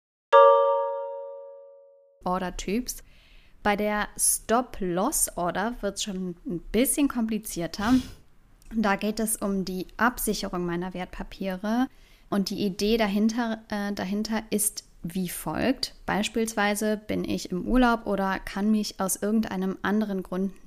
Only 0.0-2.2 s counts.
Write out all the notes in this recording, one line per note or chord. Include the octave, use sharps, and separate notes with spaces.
A#4 C#5 A#5 D6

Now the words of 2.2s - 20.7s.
Ordertyps. Bei der Stop-Loss-Order wird es schon ein bisschen komplizierter. Da geht es um die Absicherung meiner Wertpapiere. Und die Idee dahinter, äh, dahinter ist wie folgt. Beispielsweise bin ich im Urlaub oder kann mich aus irgendeinem anderen Grund